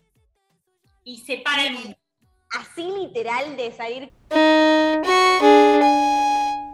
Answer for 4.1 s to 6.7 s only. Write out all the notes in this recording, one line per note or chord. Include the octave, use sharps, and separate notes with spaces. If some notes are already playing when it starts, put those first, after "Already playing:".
D#4
F#4 C#6
D4 G#4
G#5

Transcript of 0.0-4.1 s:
Y se para el mundo. Así literal de salir